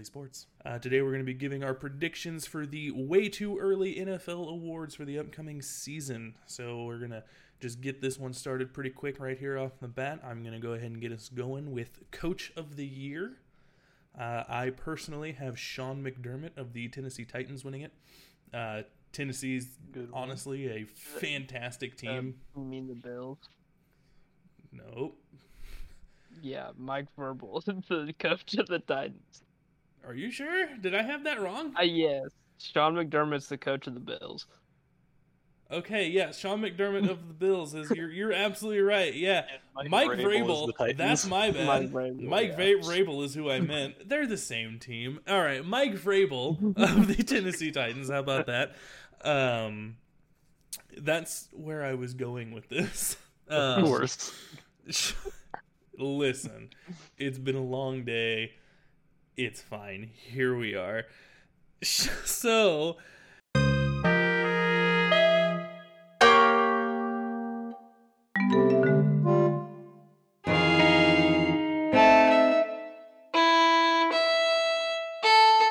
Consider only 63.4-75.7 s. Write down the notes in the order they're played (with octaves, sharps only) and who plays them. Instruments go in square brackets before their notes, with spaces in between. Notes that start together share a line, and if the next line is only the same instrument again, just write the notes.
[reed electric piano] C#2 [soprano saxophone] C5 [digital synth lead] D#6
[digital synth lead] F3 [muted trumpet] G4 [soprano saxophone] A#4 [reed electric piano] D#5
[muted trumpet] G#4
[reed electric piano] D#5 [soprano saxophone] E5
[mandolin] A#3 G4 C#5 G5
[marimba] G3 B3
[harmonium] C3 [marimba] A4 B5
[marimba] E5
D3 G#3
[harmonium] G3 F4
[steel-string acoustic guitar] F2 D#3 E3 [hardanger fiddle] G#4 F5
[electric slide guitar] D#4
[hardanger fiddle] A3 A5 [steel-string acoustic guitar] C4
[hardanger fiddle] E5
[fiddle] E4
E5
A4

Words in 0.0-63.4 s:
sports. Uh, today we're going to be giving our predictions for the way too early NFL awards for the upcoming season. So we're going to just get this one started pretty quick right here off the bat. I'm going to go ahead and get us going with Coach of the Year. Uh, I personally have Sean McDermott of the Tennessee Titans winning it. Uh, Tennessee's Good honestly a fantastic team. Um, you mean the Bills? Nope. Yeah, Mike Vrabel, is the coach of the Titans. Are you sure? Did I have that wrong? Uh, yes, Sean McDermott's the coach of the Bills. Okay, yeah, Sean McDermott of the Bills is you're you're absolutely right. Yeah, Mike Mike Vrabel is Vrabel, the that's my bad. Mike Mike, Vrabel, yeah. Vrabel is who I meant. They're the same team. All right, Mike Vrabel of the Tennessee Titans. How about that? Um, that's where I was going with this. Of Um, course. Listen, it's been a long day. It's fine. Here we are. So,